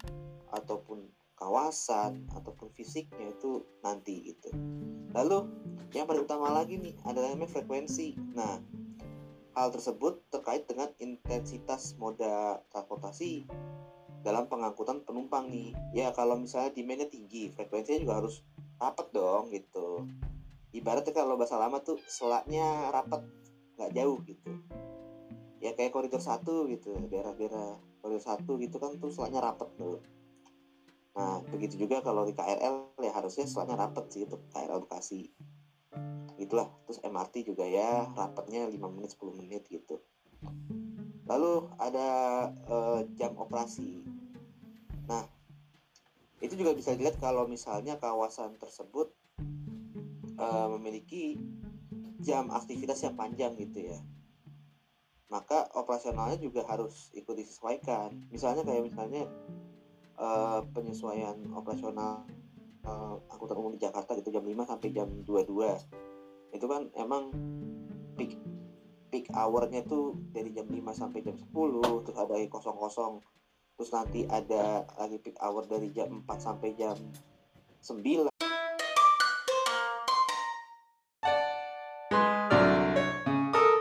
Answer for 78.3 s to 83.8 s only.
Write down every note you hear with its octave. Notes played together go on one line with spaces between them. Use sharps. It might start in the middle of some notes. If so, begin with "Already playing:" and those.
E4
D#5
D6
F#6
C5
A#3
C6
A#5
D5 F#5 A5
G#3 B4 C6
C2 D3 F#3 D5 F6
C#5
C#3
A4 A#4 D#6